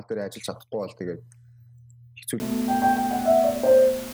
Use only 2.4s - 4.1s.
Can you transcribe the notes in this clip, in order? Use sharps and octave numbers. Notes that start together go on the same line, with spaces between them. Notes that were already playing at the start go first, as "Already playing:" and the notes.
Already playing: B2 A3
G5
G5
G5
F#5
E5
D5
C5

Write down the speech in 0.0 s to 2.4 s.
дээр ажиллаж чадахгүй бол тэгээд хэцүү